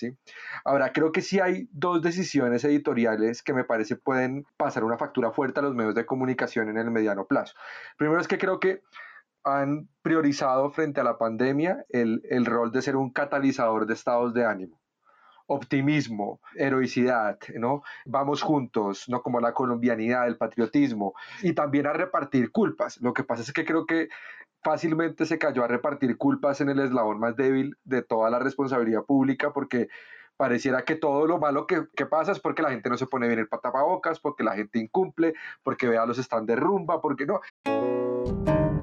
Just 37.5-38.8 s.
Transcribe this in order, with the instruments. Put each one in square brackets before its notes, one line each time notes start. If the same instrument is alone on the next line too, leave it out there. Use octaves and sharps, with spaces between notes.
[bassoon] A2 [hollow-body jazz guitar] C#4
[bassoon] B2
[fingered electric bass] E1 A1 G3
[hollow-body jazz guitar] D#2 D3 [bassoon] D#4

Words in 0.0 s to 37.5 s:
¿sí? Ahora, creo que sí hay dos decisiones editoriales que me parece pueden pasar una factura fuerte a los medios de comunicación en el mediano plazo. Primero es que creo que han priorizado frente a la pandemia el, el rol de ser un catalizador de estados de ánimo optimismo, heroicidad, ¿no? Vamos juntos, ¿no? Como la colombianidad, el patriotismo, y también a repartir culpas. Lo que pasa es que creo que fácilmente se cayó a repartir culpas en el eslabón más débil de toda la responsabilidad pública porque pareciera que todo lo malo que, pasa es porque la gente no se pone bien el patapabocas, porque la gente incumple, porque vea los están de rumba, porque no.